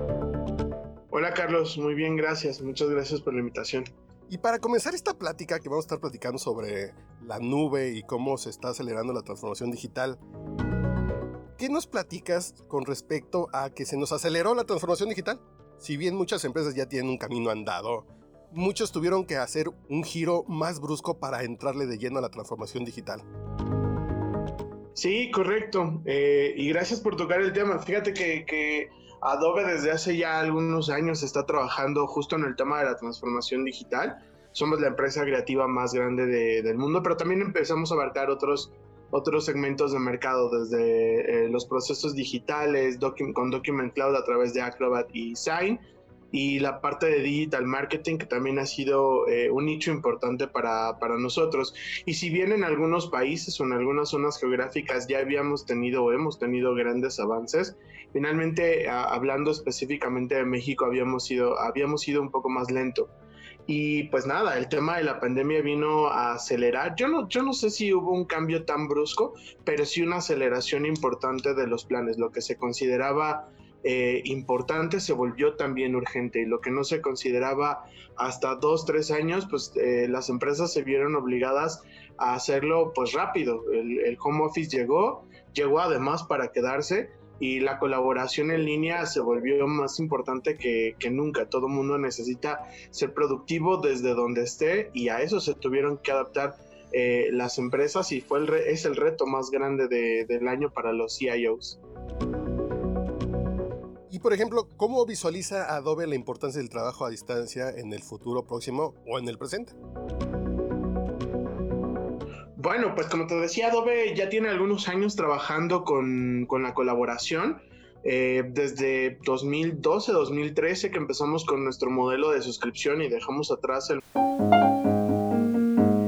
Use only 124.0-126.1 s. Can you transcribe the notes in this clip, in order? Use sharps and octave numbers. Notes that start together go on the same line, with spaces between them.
C#4 G5
G#2
F5
C#4 G5
G#2
G#2
A#3
A#3
G#2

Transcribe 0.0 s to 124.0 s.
Hola Carlos, muy bien, gracias. Muchas gracias por la invitación. Y para comenzar esta plática que vamos a estar platicando sobre la nube y cómo se está acelerando la transformación digital, ¿qué nos platicas con respecto a que se nos aceleró la transformación digital? Si bien muchas empresas ya tienen un camino andado, muchos tuvieron que hacer un giro más brusco para entrarle de lleno a la transformación digital. Sí, correcto. Eh, y gracias por tocar el tema. Fíjate que, que, Adobe desde hace ya algunos años está trabajando justo en el tema de la transformación digital. Somos la empresa creativa más grande de, del mundo, pero también empezamos a abarcar otros, otros segmentos de mercado, desde eh, los procesos digitales, con Document Cloud a través de Acrobat y Sign, y la parte de digital marketing que también ha sido eh, un nicho importante para, para, nosotros. Y si bien en algunos países o en algunas zonas geográficas ya habíamos tenido o hemos tenido grandes avances, finalmente hablando específicamente de México habíamos sido, habíamos sido un poco más lento. Y pues nada, el tema de la pandemia vino a acelerar. Yo no, yo no sé si hubo un cambio tan brusco, pero sí una aceleración importante de los planes. Lo que se consideraba eh, importante se volvió también urgente y lo que no se consideraba hasta dos, tres años, pues eh, las empresas se vieron obligadas a hacerlo pues rápido. El, home office llegó, llegó además para quedarse y la colaboración en línea se volvió más importante que, nunca. Todo mundo necesita ser productivo desde donde esté y a eso se tuvieron que adaptar eh, las empresas y fue el es el reto más grande del año para los CIOs. Por ejemplo, ¿cómo visualiza Adobe la importancia del trabajo a distancia en el futuro próximo o en el presente? Bueno, pues como te decía, Adobe ya tiene algunos años trabajando con, la colaboración. Eh, desde 2012, 2013 que empezamos con nuestro modelo de suscripción y dejamos atrás el